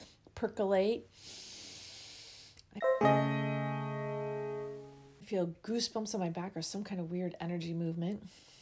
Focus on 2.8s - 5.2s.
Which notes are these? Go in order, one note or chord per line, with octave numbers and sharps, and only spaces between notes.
C5 E5 A#6
C#3 A3 G#4 D#5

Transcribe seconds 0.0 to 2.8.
percolate. I